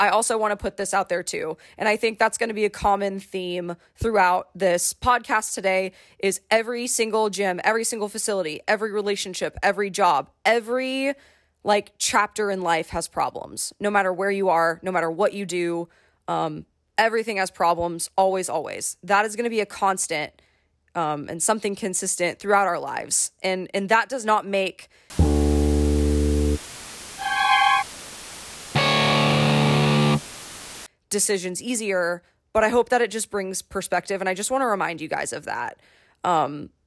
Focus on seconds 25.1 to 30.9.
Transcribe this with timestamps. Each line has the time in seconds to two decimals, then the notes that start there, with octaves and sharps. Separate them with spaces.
25.19 D2
27.16 G5 G#5 C6 C#6
28.76 D2 C#5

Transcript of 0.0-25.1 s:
I also want to put this out there too. And I think that's going to be a common theme throughout this podcast today is every single gym, every single facility, every relationship, every job, every like chapter in life has problems. No matter where you are, no matter what you do, um, everything has problems always always. That is going to be a constant um, and something consistent throughout our lives. And and that does not make